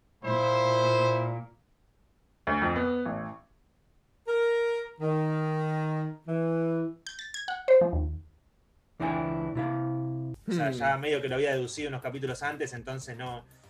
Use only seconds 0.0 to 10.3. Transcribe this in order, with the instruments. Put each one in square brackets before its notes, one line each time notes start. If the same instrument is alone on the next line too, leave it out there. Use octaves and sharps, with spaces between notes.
[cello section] A#2 [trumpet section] E4 C5
[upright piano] D2
F2
B3
A1
[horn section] A#4
D#3
E3
[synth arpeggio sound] G6
A6
G#6
F#5
C5
F3
D#2
[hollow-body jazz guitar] C#2 E3 D4 E4 G5 G#5
C3 E4 F5